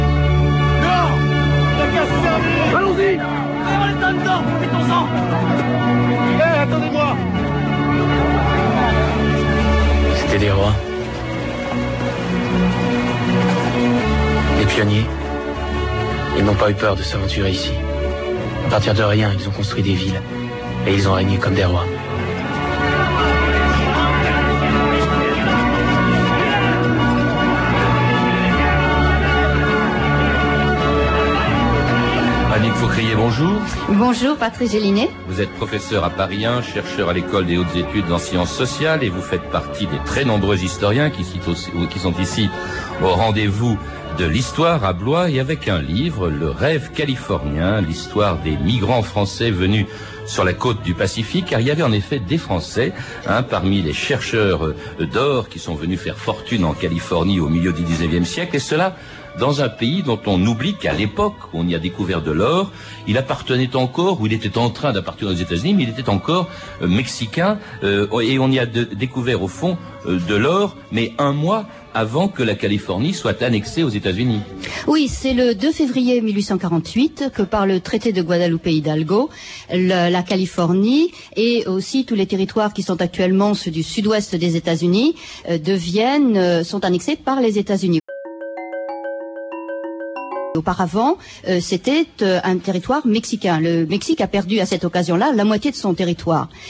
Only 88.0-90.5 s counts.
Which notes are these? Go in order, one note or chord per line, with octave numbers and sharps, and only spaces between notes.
C#5
E4
C#5
E4 F#5
C#5
E4 G#5
C#5
E4
C#5
E4 B5
C#5
E4
C#5
C#4 B5
F#4 C#5 G#5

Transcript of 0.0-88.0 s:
Non La casse Allons-y dedans Mettons-en Eh, attendez-moi C'était des rois. Les pionniers, ils n'ont pas eu peur de s'aventurer ici. À partir de rien, ils ont construit des villes et ils ont régné comme des rois. Annick Faucrier, bonjour. Bonjour, Patrick Gélinet. Vous êtes professeur à Paris 1, chercheur à l'école des hautes études en sciences sociales et vous faites partie des très nombreux historiens qui, qui sont ici au rendez-vous de l'histoire à Blois et avec un livre, Le rêve californien, l'histoire des migrants français venus sur la côte du Pacifique, car il y avait en effet des Français hein, parmi les chercheurs d'or qui sont venus faire fortune en Californie au milieu du XIXe siècle, et cela dans un pays dont on oublie qu'à l'époque on y a découvert de l'or, il appartenait encore, ou il était en train d'appartenir aux États-Unis, mais il était encore euh, mexicain, euh, et on y a découvert au fond euh, de l'or, mais un mois avant que la Californie soit annexée aux États-Unis. Oui, c'est le 2 février 1848 que par le traité de Guadalupe Hidalgo, la, la Californie et aussi tous les territoires qui sont actuellement ceux du sud-ouest des États-Unis euh, deviennent euh, sont annexés par les États-Unis.